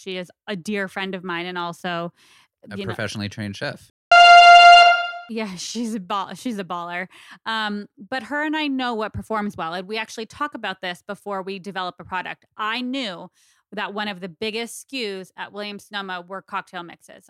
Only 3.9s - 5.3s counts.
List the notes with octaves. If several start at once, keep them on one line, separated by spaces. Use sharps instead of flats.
F5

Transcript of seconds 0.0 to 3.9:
She is a dear friend of mine and also a you know, professionally trained chef.